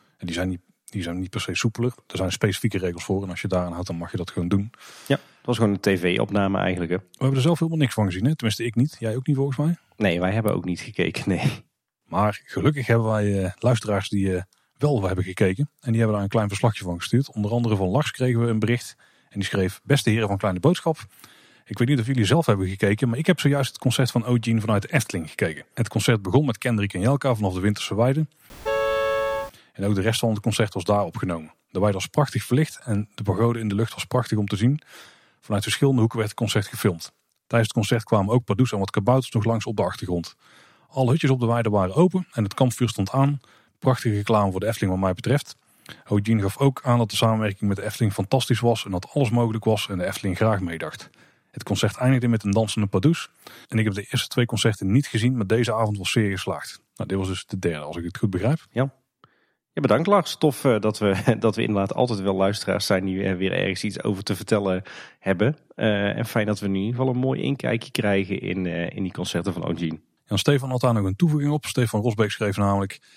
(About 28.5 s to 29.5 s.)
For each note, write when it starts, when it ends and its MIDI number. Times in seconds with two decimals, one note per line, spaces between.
28.66 29.43 69
28.66 29.43 73